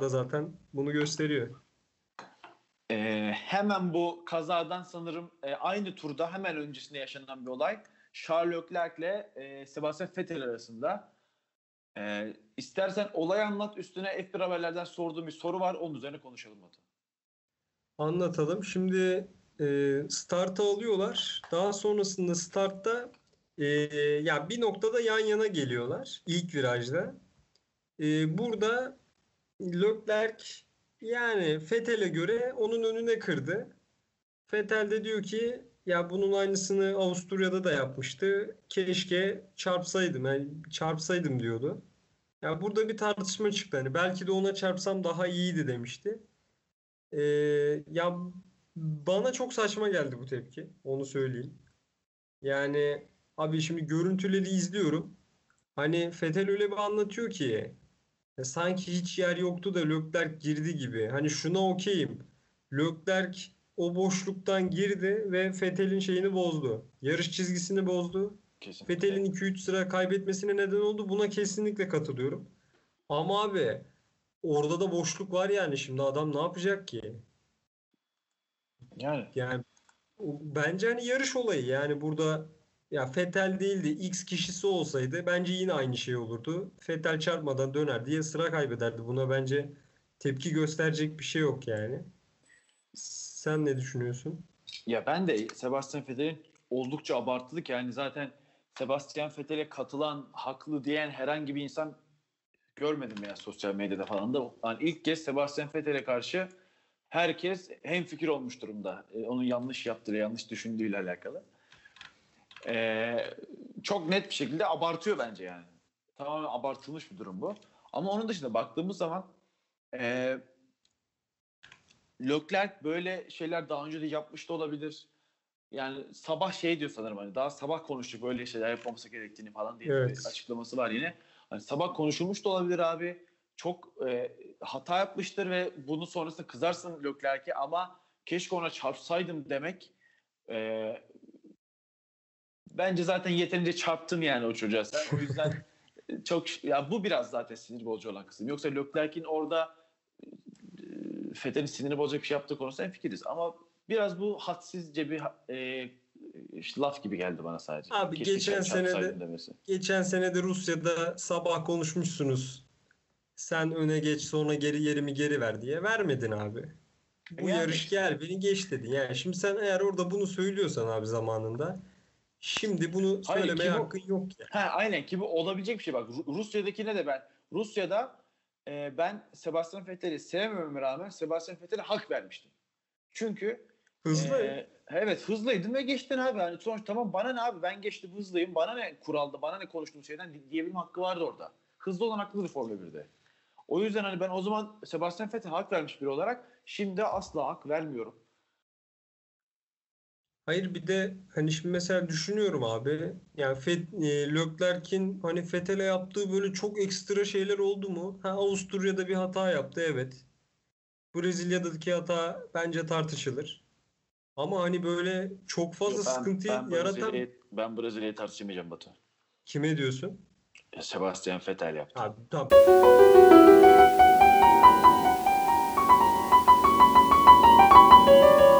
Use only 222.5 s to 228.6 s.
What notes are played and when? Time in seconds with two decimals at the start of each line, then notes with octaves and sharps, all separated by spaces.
222.51 C#5
222.67 F#4
222.83 B4
222.99 G4
223.15 F#4
223.31 E4
223.47 G4
223.63 F#5
223.78 F#5
223.99 F#5
224.21 G5
224.42 A#5
224.63 B5
224.84 B5
225.05 F#5
225.26 G5
225.48 A#5
225.77 C#6
225.89 B5
226.01 A#5
226.32 B5
226.48 B5
226.64 C#6
226.80 B5
226.95 B5
227.11 C#6
227.27 B5
227.43 A#5
227.59 G5
227.71 C#6
227.75 B5
227.91 B5
228.07 C#5
228.22 D5
228.38 C#5